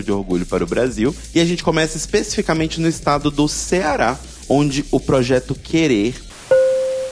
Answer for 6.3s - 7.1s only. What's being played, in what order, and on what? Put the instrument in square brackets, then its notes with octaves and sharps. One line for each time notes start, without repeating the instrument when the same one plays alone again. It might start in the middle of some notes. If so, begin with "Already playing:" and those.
[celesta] C5